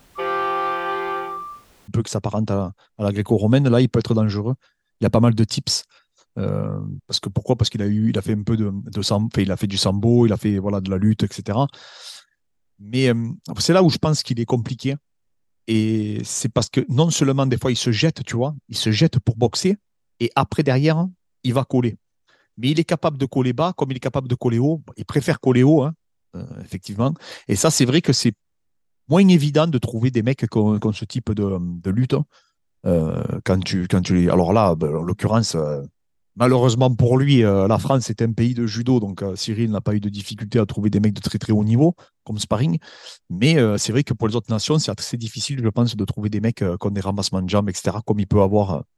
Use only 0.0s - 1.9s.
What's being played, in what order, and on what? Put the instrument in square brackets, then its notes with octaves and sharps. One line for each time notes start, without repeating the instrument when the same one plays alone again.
[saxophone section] F3 G4 [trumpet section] D6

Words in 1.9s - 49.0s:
peu qui s'apparentent à, la gréco-romaine, là, il peut être dangereux. Il a pas mal de tips. Euh, parce que pourquoi? Parce qu'il a eu, il a fait un peu de, de il a fait du sambo, il a fait voilà de la lutte, etc. Mais euh, c'est là où je pense qu'il est compliqué. Et c'est parce que non seulement des fois il se jette, tu vois, il se jette pour boxer, et après derrière il va coller. Mais il est capable de coller bas comme il est capable de coller haut. Il préfère coller haut, hein, euh, effectivement. Et ça, c'est vrai que c'est moins évident de trouver des mecs qui ont, ce type de, lutte. hein. Euh, quand tu, quand tu. Alors là, ben, en l'occurrence, euh, malheureusement pour lui, la France est un pays de judo, donc Cyril n'a pas eu de difficulté à trouver des mecs de très très haut niveau comme sparring. Mais c'est vrai que pour les autres nations, c'est assez difficile, je pense, de trouver des mecs qui ont des ramassements de jambes, etc., comme il peut avoir,